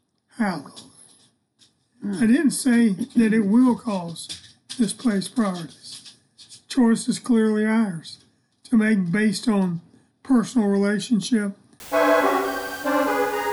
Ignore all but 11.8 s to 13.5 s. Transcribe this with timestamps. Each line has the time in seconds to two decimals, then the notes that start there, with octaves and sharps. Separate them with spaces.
11.92 D4 B4 C5 E5 G#5 C#6
12.22 C#4 F#4 G4
12.44 G6
12.85 C#4 D4 C5 D5
13.06 G#4 B4
13.32 G#4 A#5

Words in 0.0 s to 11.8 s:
Hallelujah. I didn't say that it will cause misplaced priorities. Choice is clearly ours to make based on personal relationship